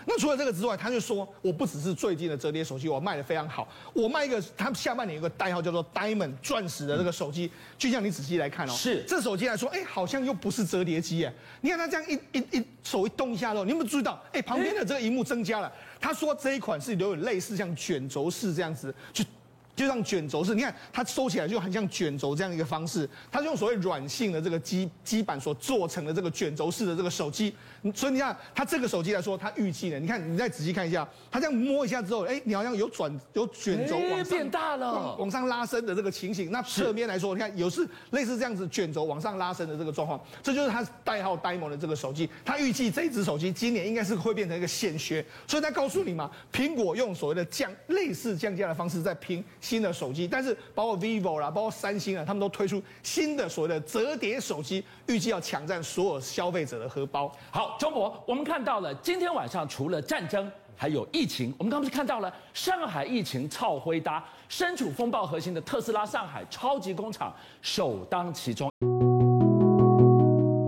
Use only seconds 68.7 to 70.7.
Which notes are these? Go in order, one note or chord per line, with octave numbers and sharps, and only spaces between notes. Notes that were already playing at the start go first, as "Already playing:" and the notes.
B2 F#4
B2 F#4
B2 F#4
G#3 E4
G#3 F#4
B2 F#4
B2 F#4
D#4
D#4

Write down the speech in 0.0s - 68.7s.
那除了这个之外，他就说我不只是最近的折叠手机，我卖的非常好。我卖一个，它下半年有个代号叫做 Diamond 钻石的这个手机。就像你仔细来看哦，是这手机来说，哎，好像又不是折叠机哎。你看它这样一一一手一动一下的，你有没有注意到？哎，旁边的这个荧幕增加了。他说这一款是有点类似像卷轴式这样子，就。就像卷轴式，你看它收起来就很像卷轴这样一个方式。它是用所谓软性的这个基基板所做成的这个卷轴式的这个手机。所以你看它这个手机来说，它预计呢，你看你再仔细看一下，它这样摸一下之后，哎，你好像有转有卷轴往上变大了往，往上拉伸的这个情形。那侧面来说，你看有是类似这样子卷轴往上拉伸的这个状况。这就是它代号 Diamond 的这个手机。它预计这一只手机今年应该是会变成一个显学。所以它告诉你嘛，苹果用所谓的降类似降价的方式在拼。新的手机，但是包括 vivo 啦，包括三星啊，他们都推出新的所谓的折叠手机，预计要抢占所有消费者的荷包。好，周博，我们看到了今天晚上除了战争，还有疫情。我们刚刚是看到了上海疫情超辉达，身处风暴核心的特斯拉上海超级工厂首当其冲。